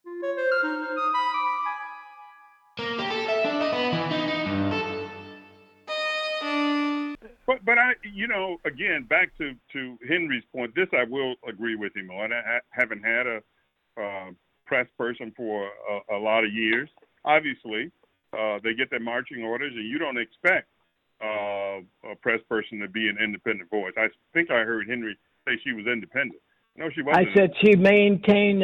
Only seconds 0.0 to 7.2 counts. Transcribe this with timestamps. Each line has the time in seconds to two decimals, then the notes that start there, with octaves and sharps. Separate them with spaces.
0.06 F4
0.22 C#5
0.37 C5
0.51 F6
0.63 D#4
0.82 C5
0.96 D#6
1.14 B5
1.34 D6
1.66 G#5
2.79 A#3
2.98 G4
3.10 A4
3.28 E5
3.45 D4
3.61 D#5
3.73 B3
3.93 E3
4.11 D#4
4.28 D#4
4.46 G2
4.71 A4
5.88 D#5
6.43 D4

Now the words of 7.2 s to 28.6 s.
But but I you know again back to to Henry's point. This I will agree with him on. I, I haven't had a uh, press person for a, a lot of years. Obviously, uh, they get their marching orders, and you don't expect uh, a press person to be an independent voice. I think I heard Henry say she was independent. No, she wasn't. I said she maintained